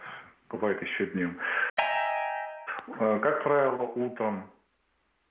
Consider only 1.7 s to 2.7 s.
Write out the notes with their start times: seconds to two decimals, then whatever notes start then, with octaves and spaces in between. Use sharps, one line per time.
1.78 D#5 E5 G5 G#5 A#5